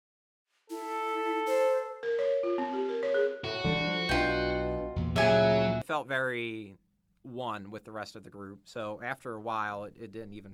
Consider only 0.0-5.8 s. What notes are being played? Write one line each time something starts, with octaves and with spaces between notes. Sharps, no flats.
E4 A4
C5
A#4
C#5
F4
C4
G4
A#4
C#5
G#4
A2 F#4
D3 E3 G3 D4
F3
B1 B2 D4 F4 G5
E2 A#2
D2 A#2 C#3 F#3 E5 G#5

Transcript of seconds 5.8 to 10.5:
felt very one with the rest of the group. So after a while, it, it didn't even